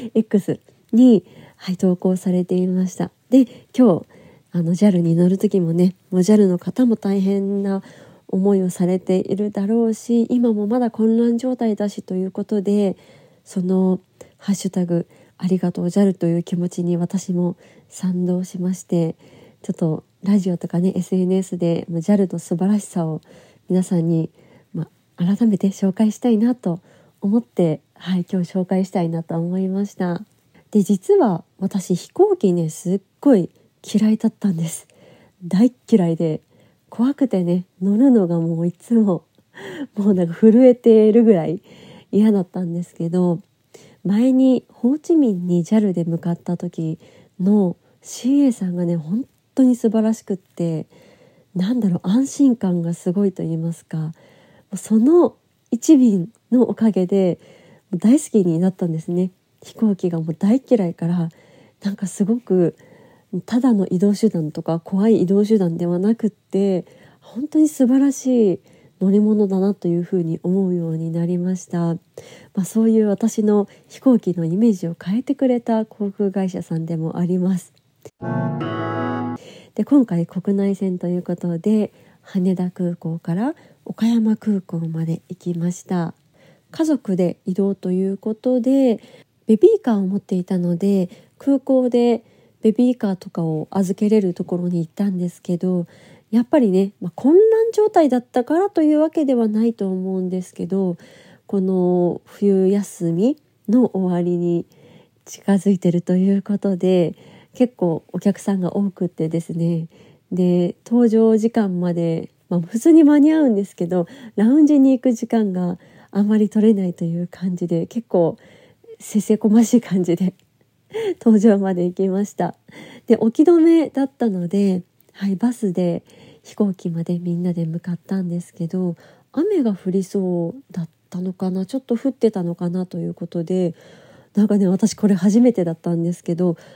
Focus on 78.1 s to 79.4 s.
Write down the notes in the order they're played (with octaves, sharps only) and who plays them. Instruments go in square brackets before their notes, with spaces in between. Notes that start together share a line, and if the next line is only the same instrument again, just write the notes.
[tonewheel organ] B2 F3 [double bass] D3 A#3 [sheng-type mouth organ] A3 C#4
[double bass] A2 [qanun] E3 [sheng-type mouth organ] C#4 F#4 G#4 [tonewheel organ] E5
[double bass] B3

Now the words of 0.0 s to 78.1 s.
X に、はい、投稿されていました。で今日 あの JAL に乗る時もねもう JAL の方も大変な 思いをされているだろうし今もまだ混乱状態だしということでその「ハッシュタグ ありがとう JAL」という気持ちに私も 賛同しまして ちょっとラジオとかね SNS で JAL の素晴らしさを 皆さんに、まあ、改めて紹介したいなと思って、はい、今日紹介したいなと思いました。で実は私飛行機ねすっごい嫌いだったんです。大嫌いで怖くてね乗るのがもういつももうなんか震えてるぐらい嫌だったんですけど 前にホーチミンに JAL で向かった時 の CA さんがね本 当に素晴らしくってなんだろう安心感がすごいと言いますかその一便のおかげで大好きになったんですね。飛行機がもう大嫌いからなんかすごくただの移動手段とか怖い移動手段ではなくって本当に素晴らしい乗り物だなというふうに思うようになりました、まあ、そういう私の飛行機のイメージを変えてくれた航空会社さんでもあります。